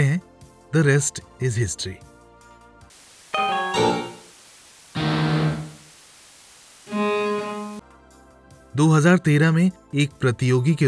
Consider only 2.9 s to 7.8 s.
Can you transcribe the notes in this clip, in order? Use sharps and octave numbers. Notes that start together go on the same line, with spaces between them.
G#3 D#5 G5
F#3 C#5
A#1 D3 A4 A#4 A#5
D2 D#3
G#3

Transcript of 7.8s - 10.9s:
2013 में एक प्रतियोगी के